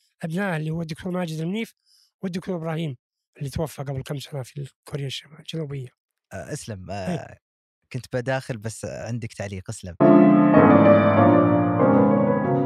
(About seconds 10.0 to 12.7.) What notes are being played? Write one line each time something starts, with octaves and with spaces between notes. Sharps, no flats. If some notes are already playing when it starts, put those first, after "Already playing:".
Already playing: D3 F3 G#3 C#4 E5
G#2 E3 A3 C#4 D#5
D5
D5
A#2 F3 A#3 D4 C#5
D5
C3 D#3 G#3 C#4 C5
B4
C#5
B4
C#3 F#3